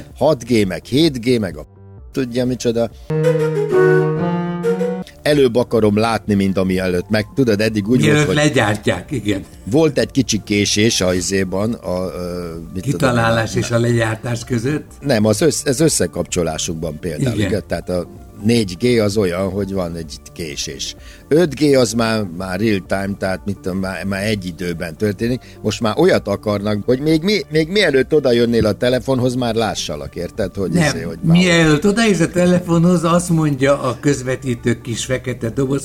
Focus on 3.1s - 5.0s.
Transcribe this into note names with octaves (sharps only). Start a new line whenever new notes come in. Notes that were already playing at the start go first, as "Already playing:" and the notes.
Already playing: D#3
B4
A#4
G#4
D#3 F#4
F3
F#3 A#4
B4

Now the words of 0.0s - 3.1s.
6G, meg 7G, meg a tudja micsoda.